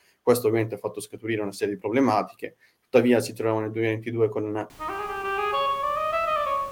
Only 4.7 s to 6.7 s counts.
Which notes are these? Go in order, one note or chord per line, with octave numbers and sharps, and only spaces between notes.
D#4
G4
G#4
G4
G4
G#4
C#5
C#5
D5
D#5
E5
D#5
D5
C#5